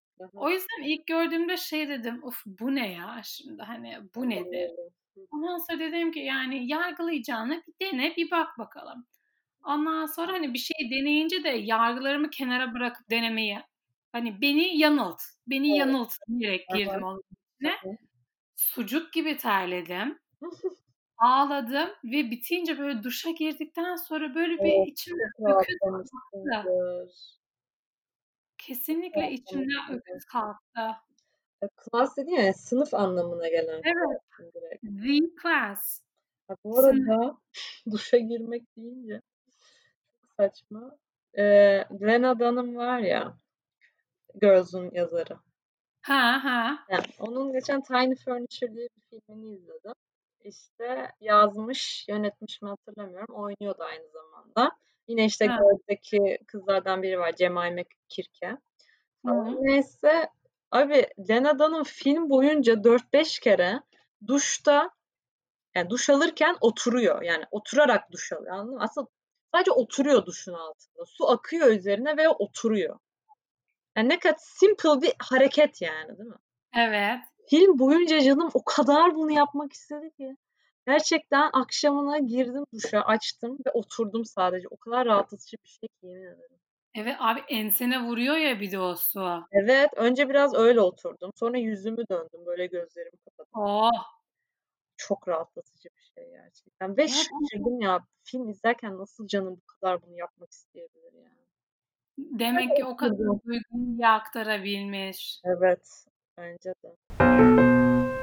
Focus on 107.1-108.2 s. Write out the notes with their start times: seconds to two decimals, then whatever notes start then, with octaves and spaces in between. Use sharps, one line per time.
107.20 B1 C5
107.39 B2 A4
107.58 B2 C5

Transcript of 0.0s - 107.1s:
O yüzden ilk gördüğümde şey dedim, "Of bu ne ya şimdi hani bu nedir?" Ondan sonra dedim ki yani yargılayacağına bir dene, bir bak bakalım. Ondan sonra hani bir şeyi deneyince de yargılarımı kenara bırakıp denemeyi hani beni yanılt, beni Evet. yanılt diyerek girdim onun içine. Sucuk gibi terledim. Ağladım ve bitince böyle duşa girdikten sonra böyle bir Evet, içim öküz kalktı. Kesinlikle içimden öküz kalktı. E, class dedin ya, sınıf anlamına gelen Evet. The class. Ha, bu Sınıf. arada duşa girmek deyince çok saçma. Eee, Lena Dunham var ya, Girls'un yazarı. Ha ha. Yani onun geçen Tiny Furniture diye bir filmini izledim. İşte yazmış, yönetmiş mi hatırlamıyorum. Oynuyordu aynı zamanda. Yine işte. Girls'deki kızlardan biri var. Jemima Kirke. Hı Falan. hı. Neyse abi Lena Dunham film boyunca 4-5 kere duşta yani duş alırken oturuyor. Yani oturarak duş alıyor. Anladın mı? Aslında sadece oturuyor duşun altında. Su akıyor üzerine ve oturuyor. Yani ne kadar simple bir hareket yani değil mi? Evet. Film boyunca canım o kadar bunu yapmak istedi ki. Gerçekten akşamına girdim duşa, açtım ve oturdum sadece. O kadar rahatlatıcı bir şey ki yemin ederim. Evet abi ensene vuruyor ya bir de o su. Evet, önce biraz öyle oturdum. Sonra yüzümü döndüm, böyle gözlerimi kapattım. Oh. Çok rahatlatıcı bir şey gerçekten. Ve Ya şaşırdım ya, film izlerken nasıl canım bu kadar bunu yapmak isteyebilir yani. Demek ki o kadar duyguyu aktarabilmiş. Evet, bence de.